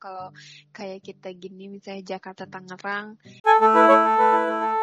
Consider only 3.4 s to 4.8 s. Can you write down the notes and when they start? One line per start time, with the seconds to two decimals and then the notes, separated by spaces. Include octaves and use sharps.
3.46 A4 G#5
3.60 A3 A4
3.74 E4 B4
3.88 A3 C#5
4.04 A4
4.18 A3 B4
4.32 E4
4.47 A3
4.60 A4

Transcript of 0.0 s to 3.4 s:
Kalau kayak kita gini misalnya Jakarta Tangerang